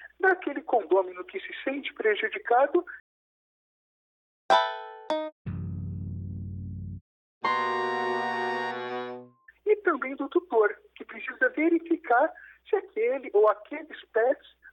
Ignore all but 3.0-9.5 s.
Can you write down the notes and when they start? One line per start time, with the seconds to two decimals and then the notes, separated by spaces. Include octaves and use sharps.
4.50 A4 B4 E5 G5
5.10 D#4
5.46 A1 F#2 C3 E3
7.45 B2 A#3 F#4 G4 A#5 C6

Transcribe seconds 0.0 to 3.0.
daquele condomínio que se sente prejudicado